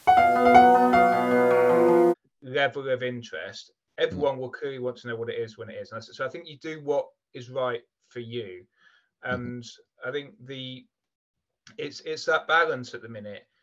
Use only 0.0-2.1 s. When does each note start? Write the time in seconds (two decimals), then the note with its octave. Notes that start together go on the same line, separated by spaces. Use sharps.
0.07 F#5
0.17 B2 F5
0.35 B3
0.45 F5
0.54 F#3 F#5
0.74 B3
0.93 F#3 F5
1.12 B2
1.31 B2
1.50 F#3
1.69 F3
1.88 F3